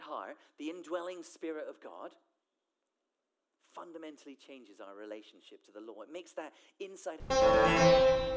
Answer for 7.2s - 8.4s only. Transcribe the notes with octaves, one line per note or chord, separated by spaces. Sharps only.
C4
A2
A2
E3
C4